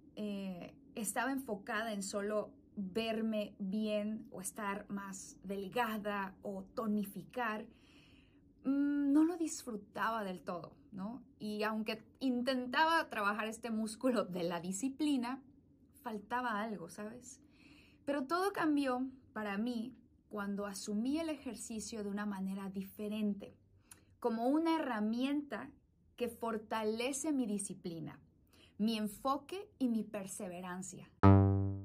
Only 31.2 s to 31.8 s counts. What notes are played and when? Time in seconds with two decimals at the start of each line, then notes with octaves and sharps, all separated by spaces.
31.23 G2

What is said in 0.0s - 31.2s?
eh, estaba enfocada en solo verme bien o estar más delgada o tonificar, mm, no lo disfrutaba del todo, ¿no? Y aunque intentaba trabajar este músculo de la disciplina, faltaba algo, ¿sabes? Pero todo cambió para mí cuando asumí el ejercicio de una manera diferente, como una herramienta que fortalece mi disciplina, mi enfoque y mi perseverancia.